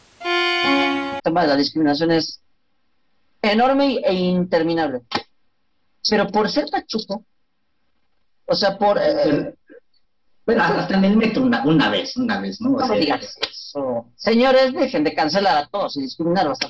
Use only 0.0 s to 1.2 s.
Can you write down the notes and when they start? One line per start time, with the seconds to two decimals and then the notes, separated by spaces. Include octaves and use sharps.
0.23 F4 F#5
0.63 C#4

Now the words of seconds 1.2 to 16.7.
tema de la discriminación es enorme e interminable. Pero por ser pachuco, o sea, por... Eh, bueno, hasta en el metro una, vez, una vez, ¿no? no digas eso. Señores, dejen de cancelar a todos y discriminar hasta